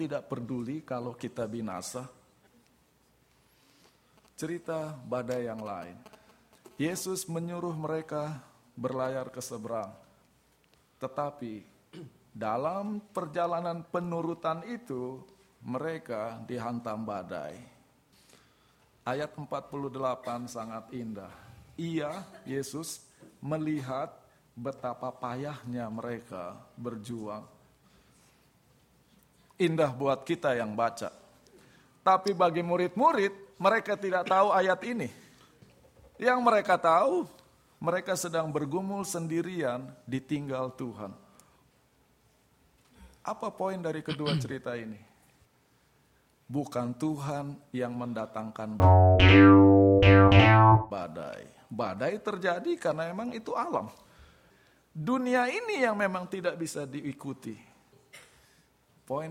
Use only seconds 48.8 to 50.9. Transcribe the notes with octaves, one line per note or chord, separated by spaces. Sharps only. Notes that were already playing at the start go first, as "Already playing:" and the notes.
Already playing: F#2
F#2
G2
G2
G2
A2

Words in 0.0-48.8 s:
tidak peduli kalau kita binasa. Cerita badai yang lain. Yesus menyuruh mereka berlayar ke seberang. Tetapi dalam perjalanan penurutan itu, mereka dihantam badai. Ayat 48 sangat indah. Ia, Yesus, melihat betapa payahnya mereka berjuang. Indah buat kita yang baca. Tapi bagi murid-murid, mereka tidak tahu ayat ini. Yang mereka tahu, mereka sedang bergumul sendirian ditinggal Tuhan. Apa poin dari kedua cerita ini? Bukan Tuhan yang mendatangkan